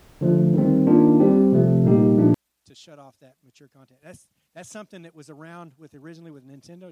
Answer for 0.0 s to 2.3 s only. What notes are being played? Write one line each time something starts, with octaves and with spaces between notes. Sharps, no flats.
D3 F3 A3
D#3 G3 C4
D#3 A#3 D4 F4
G3 C4 G4
C3 F3 A3
A#2 G3 A#3 D#4 G4
A#2 F3 A3 D4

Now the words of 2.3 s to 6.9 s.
to shut off that mature content. That's that's something that was around with originally with Nintendo.